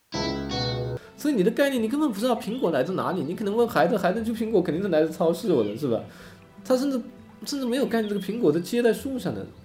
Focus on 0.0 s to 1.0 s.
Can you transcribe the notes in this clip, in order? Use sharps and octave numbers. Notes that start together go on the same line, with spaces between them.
C#2 E4
B2 F#4